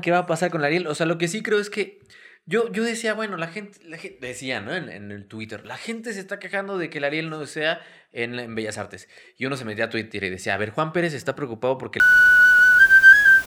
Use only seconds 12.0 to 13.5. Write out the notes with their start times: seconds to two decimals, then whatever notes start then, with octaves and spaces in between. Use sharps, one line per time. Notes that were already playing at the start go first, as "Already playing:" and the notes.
Already playing: F#6
12.78 G6
12.89 G6
13.01 G6
13.12 G#6
13.25 G6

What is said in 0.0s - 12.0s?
¿Qué va a pasar con el Ariel? O sea, lo que sí creo es que yo, yo decía, bueno, la gente, la gente decía, ¿no? En, el Twitter, la gente se está quejando de que el Ariel no sea en, Bellas Artes. Y uno se metía a Twitter y decía, a ver, Juan Pérez está preocupado porque